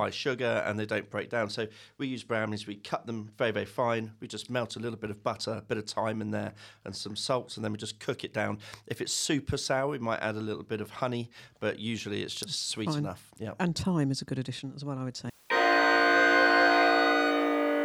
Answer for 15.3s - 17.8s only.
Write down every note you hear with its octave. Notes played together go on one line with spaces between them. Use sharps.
D4 F4 A#4 C5 F5 D#6 F#6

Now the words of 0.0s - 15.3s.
high sugar and they don't break down. So we use Bramleys. We cut them very very fine. We just melt a little bit of butter, a bit of thyme in there, and some salts, and then we just cook it down. If it's super sour, we might add a little bit of honey, but usually it's just sweet Fine. enough. Yeah. And thyme is a good addition as well, I would say.